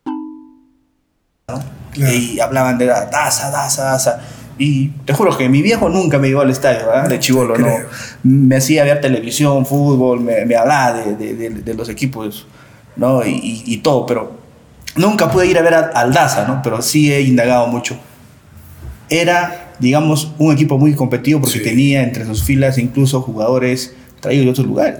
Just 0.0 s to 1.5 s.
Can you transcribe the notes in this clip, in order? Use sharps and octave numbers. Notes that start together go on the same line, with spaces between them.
C4 D#4 A5 B5